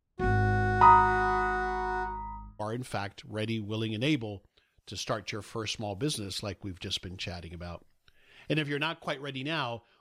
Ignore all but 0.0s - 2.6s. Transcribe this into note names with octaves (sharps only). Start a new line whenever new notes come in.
D#1 G#1 F#4
A#5 B5 D#6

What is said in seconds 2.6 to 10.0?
are, in fact, ready, willing, and able to start your first small business like we've just been chatting about. And if you're not quite ready now,